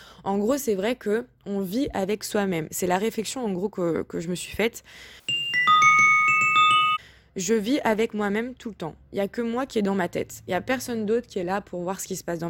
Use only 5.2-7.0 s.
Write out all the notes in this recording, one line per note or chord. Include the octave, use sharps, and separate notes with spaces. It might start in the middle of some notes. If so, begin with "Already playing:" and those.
F7
B6
D#6
C#7
C#7
E7
E7
D#6
F#7